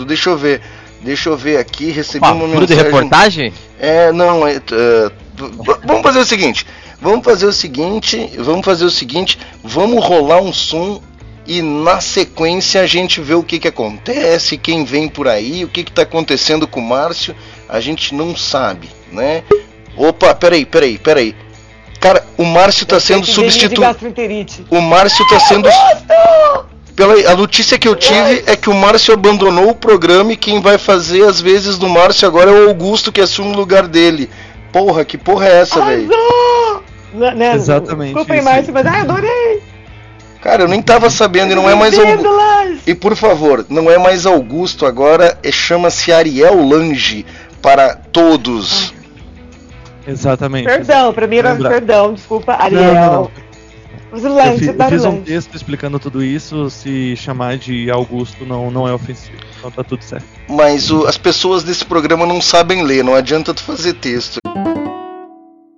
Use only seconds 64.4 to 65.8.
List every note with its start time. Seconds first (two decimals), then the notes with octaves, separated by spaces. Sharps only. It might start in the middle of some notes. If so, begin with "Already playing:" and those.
64.45 F4
64.55 G3
64.65 E4
64.75 D4
64.85 F#4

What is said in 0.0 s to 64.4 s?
Deixa eu ver. Deixa eu ver aqui, recebi Pá, uma mensagem. de reportagem? É, não, é, uh, vamos fazer o seguinte. Vamos fazer o seguinte, vamos fazer o seguinte, vamos rolar um som e na sequência a gente vê o que, que acontece, quem vem por aí, o que está acontecendo com o Márcio, a gente não sabe, né? Opa, peraí, peraí, peraí. Cara, o Márcio está sendo substituído. O Márcio está sendo. Pela, a notícia que eu tive é que o Márcio abandonou o programa e quem vai fazer as vezes do Márcio agora é o Augusto que assume o lugar dele. Porra, que porra é essa, velho? Né, Exatamente. Desculpa, Márcio, mas ai, adorei. Cara, eu nem tava sabendo e não é mais Augusto. E por favor, não é mais Augusto agora, é, chama-se Ariel Lange para todos. Exatamente. Perdão, pra mim era perdão, desculpa, Ariel. Não, não, não. Eu, fi, eu fiz um texto explicando tudo isso, se chamar de Augusto não, não é ofensivo. Então tá tudo certo. Mas o, as pessoas desse programa não sabem ler, não adianta tu fazer texto.